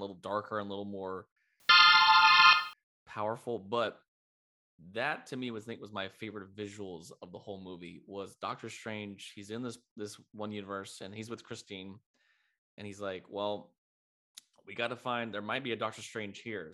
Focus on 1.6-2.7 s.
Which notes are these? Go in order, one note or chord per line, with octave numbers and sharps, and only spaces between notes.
A5 C6 D#6 F6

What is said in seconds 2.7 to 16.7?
powerful. But that to me was I think was my favorite visuals of the whole movie was Doctor Strange. He's in this this one universe and he's with Christine, and he's like, well we got to find there might be a Doctor Strange here.